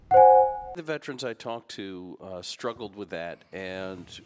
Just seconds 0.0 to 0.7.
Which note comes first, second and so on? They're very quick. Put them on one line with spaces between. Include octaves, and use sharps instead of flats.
F#5 C5 G#5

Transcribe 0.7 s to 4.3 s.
the veterans I talked to uh, struggled with that, and